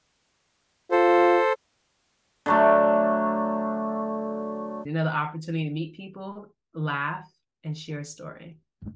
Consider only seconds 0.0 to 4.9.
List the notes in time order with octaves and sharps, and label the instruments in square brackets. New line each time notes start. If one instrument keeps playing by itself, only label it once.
[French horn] F4 [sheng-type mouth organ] A4 C5
[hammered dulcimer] D3 F#3 A3